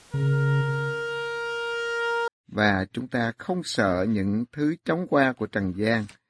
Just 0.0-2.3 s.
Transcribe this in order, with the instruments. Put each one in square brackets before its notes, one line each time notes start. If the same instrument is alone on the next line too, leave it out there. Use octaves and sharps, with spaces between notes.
[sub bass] C#3 [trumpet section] A#4